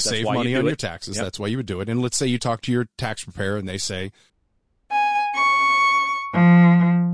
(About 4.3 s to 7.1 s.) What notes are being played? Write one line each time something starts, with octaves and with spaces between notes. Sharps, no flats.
G#5
C#6
F3